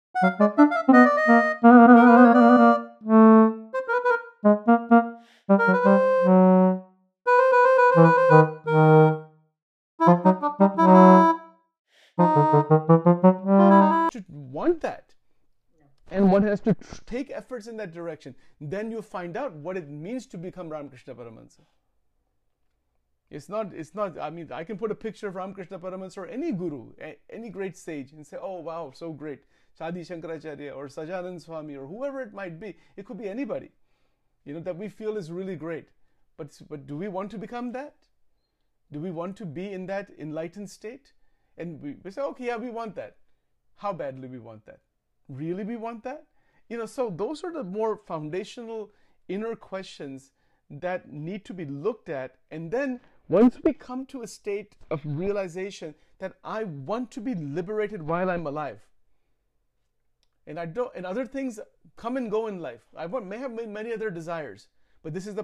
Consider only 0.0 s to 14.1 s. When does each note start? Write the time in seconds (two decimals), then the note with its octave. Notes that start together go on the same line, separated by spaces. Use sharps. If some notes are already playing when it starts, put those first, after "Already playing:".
0.15 F#5
0.23 F#3 F5
0.40 G#3 D5
0.57 D4 E5
0.71 F5
0.75 E5
0.89 C4
0.92 B3 D#5
1.05 D5
1.17 D#5
1.28 A#3
1.64 A#3
1.72 B3
1.79 A#3
1.88 B3
1.95 A#3 A#4
2.03 B3
2.06 B4
2.10 A#3
2.16 B3 C5
2.24 A#3 C#5
2.34 B3 D5
2.42 A#3
2.50 B3
2.57 A#3
3.04 A3
3.74 C5
3.88 A#4
3.92 B4
4.05 B4
4.09 A#4
4.45 G#3
4.68 A#3
4.91 A#3
5.50 G3
5.59 A#4
5.68 F#3
5.73 B4
5.85 G3 C5
6.20 F#3
7.27 B4
7.38 C5
7.52 B4
7.64 C5
7.77 B4
7.91 C5
7.97 E3
8.04 B4
8.17 C5
8.29 D#3 B4
8.67 D#3 A#4
10.00 E4
10.07 F3 F4
10.25 F#3 D#4
10.42 D4
10.60 G3 D#4
10.77 F#3 E4
10.86 D#4
10.93 E4
12.19 F3 D#4
12.36 D3
12.53 D3
12.71 D#3
12.89 E3
13.06 F3
13.24 F#3
13.41 G3
13.58 F4
13.70 E4
13.80 D#4
13.90 E4